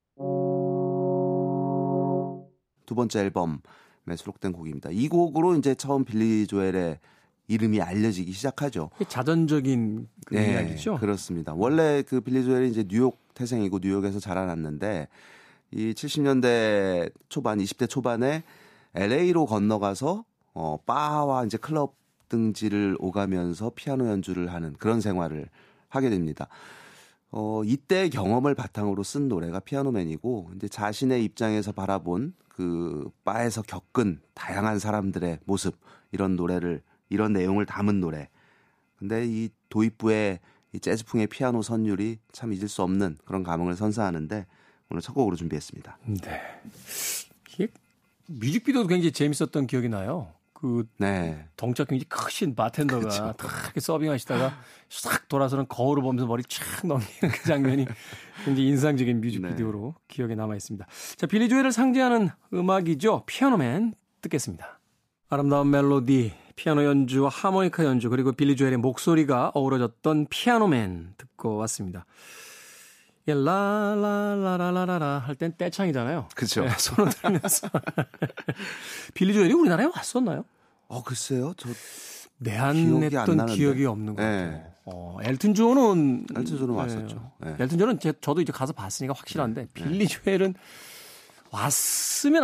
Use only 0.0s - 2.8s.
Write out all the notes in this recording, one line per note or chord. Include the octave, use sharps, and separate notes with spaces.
C#3 F#3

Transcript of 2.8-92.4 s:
두 번째 앨범에 수록된 곡입니다. 이 곡으로 이제 처음 빌리 조엘의 이름이 알려지기 시작하죠. 자전적인 그 네, 이야기죠. 그렇습니다. 원래 그 빌리 조엘이 이제 뉴욕 태생이고 뉴욕에서 자라났는데 이 70년대 초반, 20대 초반에 LA로 건너가서 어, 바와 이제 클럽 등지를 오가면서 피아노 연주를 하는 그런 생활을 하게 됩니다. 어, 이때 경험을 바탕으로 쓴 노래가 피아노맨이고, 이제 자신의 입장에서 바라본 그 바에서 겪은 다양한 사람들의 모습, 이런 노래를, 이런 내용을 담은 노래. 근데 이 도입부의 이 재즈풍의 피아노 선율이 참 잊을 수 없는 그런 감흥을 선사하는데, 오늘 첫 곡으로 준비했습니다. 네. 이게 뮤직비디오도 굉장히 재밌었던 기억이 나요. 그 네. 덩치가 굉장히 크신 바텐더가 그렇죠. 탁 서빙하시다가 싹 돌아서는 거울을 보면서 머리 촥 넘기는 그 장면이 굉장히 인상적인 뮤직비디오로 네. 기억에 남아 있습니다. 자, 빌리 조엘을 상징하는 음악이죠. 피아노맨 듣겠습니다. 아름다운 멜로디, 피아노 연주와 하모니카 연주, 그리고 빌리 조엘의 목소리가 어우러졌던 피아노맨 듣고 왔습니다. 예, 라라라라라라 할땐 떼창이잖아요. 그렇죠. 네, 손을 들면서 빌리 조엘이 우리나라에 왔었나요? 어, 글쎄요. 저 내한했던 기억이, 기억이 없는 것 네. 같아요. 어, 엘튼 존은 엘튼 존은 왔었죠. 네. 엘튼 존은 제, 저도 이제 가서 봤으니까 확실한데 네. 빌리 조엘은 왔으면